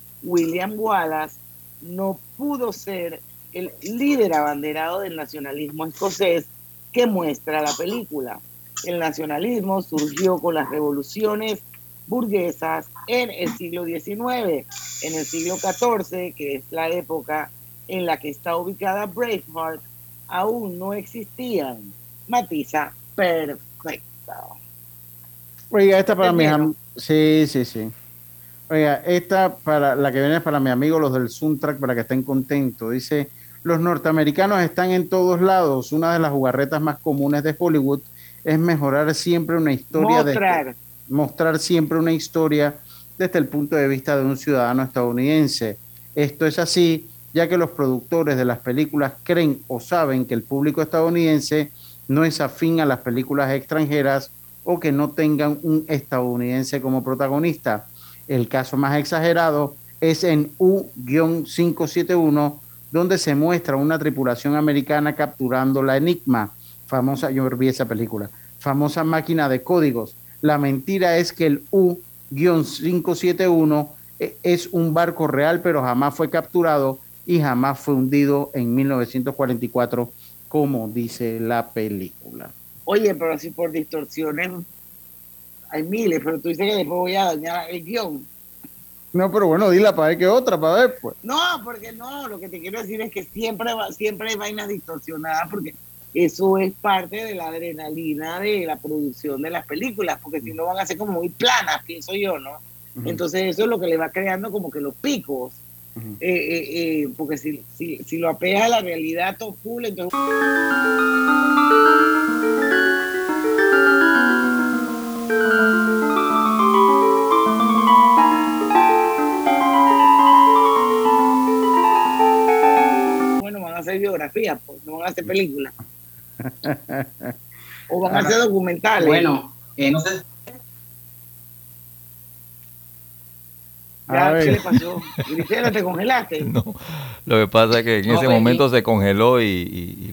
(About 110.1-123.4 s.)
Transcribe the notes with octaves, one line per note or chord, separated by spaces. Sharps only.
C#4 C#6 D#6
A4 G#6
C#4 G6 A6
E4 G6 A6
C4 F6 G6
A4
C4 D#6 F6
C4 D#6 F6
D4 D#6 F6
D4
F6
D4 D6 E6
A4 E6 F#6
D#4 F6 G6
D#4
D#4
A#3
A4
C#4 A6
F#4 F#6 G#6
F#4
F#4
F#4
D#4
A4
G4 G6 A6
C#4 F6 G6
C#4 F6 G6
E4 F#6 G#6
B3 F6 G6
F#4
B3
D#4
A#3
A#3
A#3
A#3
A4 G6
A3 F#6
F6 G6
A3
F4
A4
D4
D#6
F#4 D6 E6
A3
D6
A3 C#6 D#6
G4 C6 D6
G4 B5 C#6
C#4
A4
A4
E4 C6 D6
A3
A#3 D6
C#6
A#3 C6
A#3 B5 C#6
A#3
D#4 G#5 A#5
D#4
A#3
G#4
G#5
F4 G5 A5
A4
F4
D4
F#4
C#4 F5 G5
C#4 C6
C#4 B5
G#4 A#5
A5 B5
C#4
C#4 C6
B5
C#4 A#5 C6
A4
D6
A4 C#6
B3 A#5 C6
A4
C4 A5 B5
C4
C4
A4
G#4 B5
F4 A#5
A5
G#4 G#5 A#5
C4
A4 G5 A5
A4
A4 F#5 G#5
C#4 G5 A5
C4 F#5 G#5
G4
D#4
C4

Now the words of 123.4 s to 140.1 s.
bueno, van a hacer biografías, pues, no van a hacer películas. O van a hacer documentales. Bueno, eh, no sé. Ya, A ¿Qué le pasó? Grisela, ¿te congelaste? No, lo que pasa es que en No, ese ve, momento se congeló y, y- y